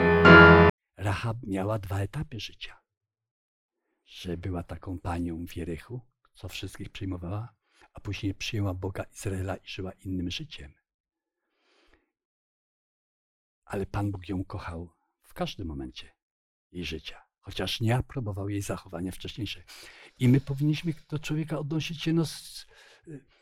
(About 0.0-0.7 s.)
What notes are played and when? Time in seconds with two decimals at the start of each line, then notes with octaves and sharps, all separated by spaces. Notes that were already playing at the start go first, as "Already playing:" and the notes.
Already playing: F2 E3 G#3
0.25 F2 E3 G#3 F6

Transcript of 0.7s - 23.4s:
Rahab miała dwa etapy życia. Że była taką panią w Jerychu, co wszystkich przyjmowała, a później przyjęła Boga Izraela i żyła innym życiem. Ale Pan Bóg ją kochał w każdym momencie jej życia, chociaż nie aprobował jej zachowania wcześniejsze. I my powinniśmy do człowieka odnosić się no z,